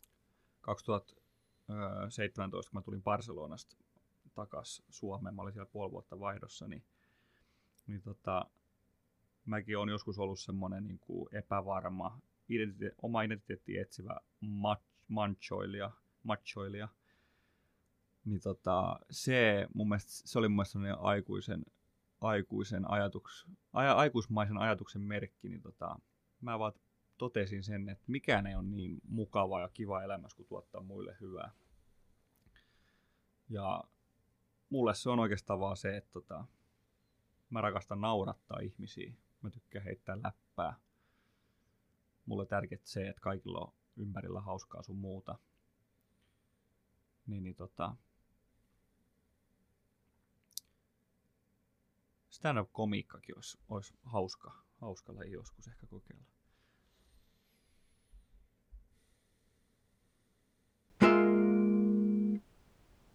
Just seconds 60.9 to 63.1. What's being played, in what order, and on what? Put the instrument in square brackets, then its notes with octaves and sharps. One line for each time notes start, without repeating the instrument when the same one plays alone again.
[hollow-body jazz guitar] G#3 A#3 F4 A#4 E5